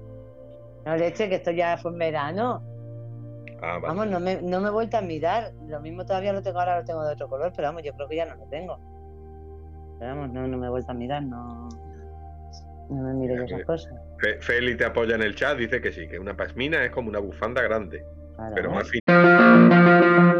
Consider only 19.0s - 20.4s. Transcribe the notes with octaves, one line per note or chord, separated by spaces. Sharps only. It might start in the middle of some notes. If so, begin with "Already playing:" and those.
F3 C5
F4
A#3 C5
F3
F3 C5
F4
F4
F3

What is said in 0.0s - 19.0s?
No, leche, que esto ya fue en verano. Ah, vale. Vamos, no me, no me he vuelto a mirar. Lo mismo todavía lo tengo ahora, lo tengo de otro color, pero vamos, yo creo que ya no lo tengo. Pero vamos, no, no me he vuelto a mirar, no. No me miro yo esas cosas. Fe- Feli te apoya en el chat, dice que sí, que una pasmina es como una bufanda grande. Claro, Pero más sí.